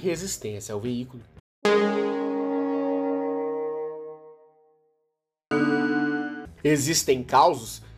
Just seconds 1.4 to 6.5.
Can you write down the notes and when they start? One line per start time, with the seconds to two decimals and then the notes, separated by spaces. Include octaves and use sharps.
1.65 D#3 G#3 C#4
5.51 D3 B3 D#4